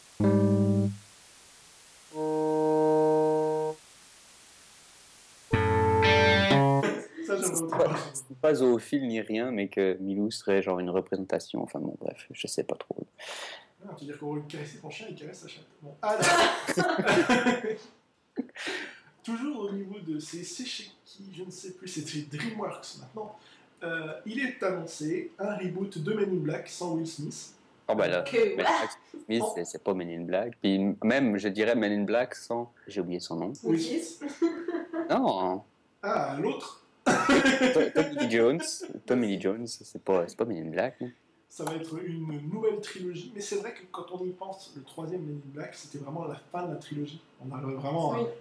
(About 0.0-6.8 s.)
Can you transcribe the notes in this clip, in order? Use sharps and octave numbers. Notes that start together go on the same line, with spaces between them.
G#2 G3
D#3 D#4
F#2 A2 A4
G3
C#3